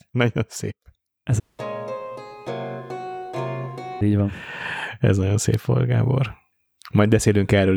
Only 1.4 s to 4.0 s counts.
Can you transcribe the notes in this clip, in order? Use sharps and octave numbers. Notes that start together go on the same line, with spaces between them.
A#2 G#3 C#4 C#5
C5
G#4
C3 F#3 A#3 F4
F#4
C3 F#3 A#3 F4
F#4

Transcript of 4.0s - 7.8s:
így van. Ez nagyon szép volt, Gábor. Majd beszélünk erről